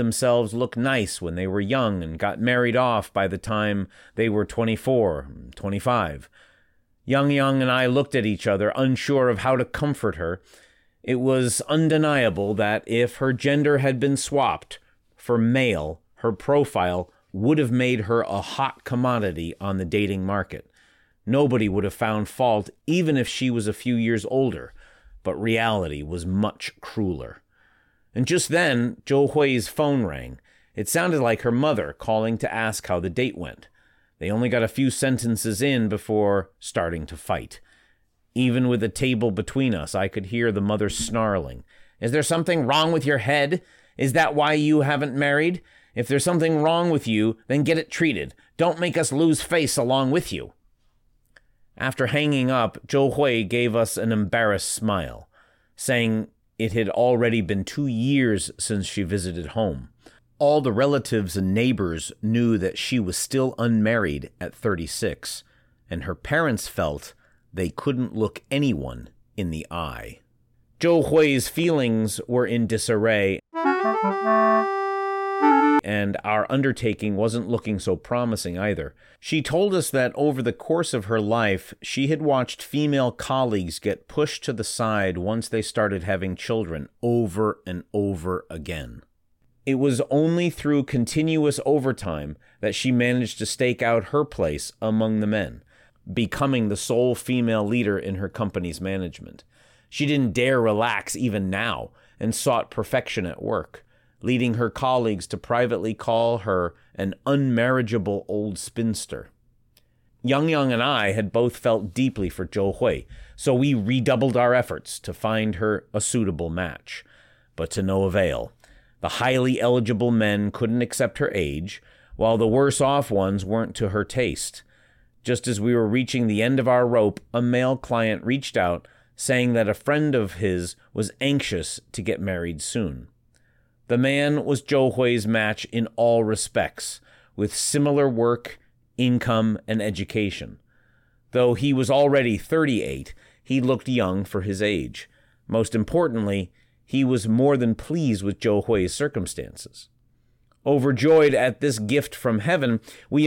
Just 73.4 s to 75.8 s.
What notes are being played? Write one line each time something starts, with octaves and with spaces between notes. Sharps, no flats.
E4
C#4 F#4
G4
A3
A4
G3
G4
A3
D4 A4
C#4
D4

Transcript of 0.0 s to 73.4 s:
themselves look nice when they were young and got married off by the time they were 24, 25. Young Yang and I looked at each other, unsure of how to comfort her. It was undeniable that if her gender had been swapped for male, her profile would have made her a hot commodity on the dating market. Nobody would have found fault even if she was a few years older, but reality was much crueler. And just then, Zhou Hui's phone rang. It sounded like her mother calling to ask how the date went. They only got a few sentences in before starting to fight. Even with the table between us, I could hear the mother snarling. Is there something wrong with your head? Is that why you haven't married? If there's something wrong with you, then get it treated. Don't make us lose face along with you. After hanging up, Zhou Hui gave us an embarrassed smile, saying it had already been two years since she visited home. All the relatives and neighbors knew that she was still unmarried at 36, and her parents felt they couldn't look anyone in the eye. Zhou Hui's feelings were in disarray,